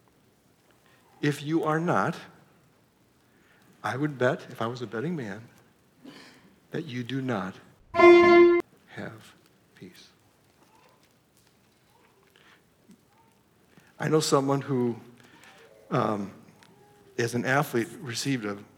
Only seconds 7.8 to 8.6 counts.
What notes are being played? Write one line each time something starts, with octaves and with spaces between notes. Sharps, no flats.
F4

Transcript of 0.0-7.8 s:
If you are not, I would bet, if I was a betting man, that you do not